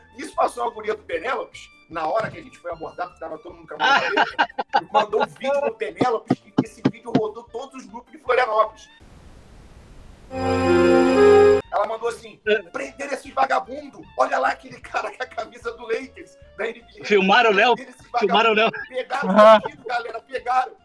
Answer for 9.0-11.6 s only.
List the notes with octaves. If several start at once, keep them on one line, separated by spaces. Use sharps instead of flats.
F#2 C4 D#7
F4
G#4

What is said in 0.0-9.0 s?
Isso passou a guria do Penélopes, na hora que a gente foi abordar, porque estava todo mundo com a mão mandou um vídeo pro Penélopes, e esse vídeo rodou todos os grupos de Florianópolis.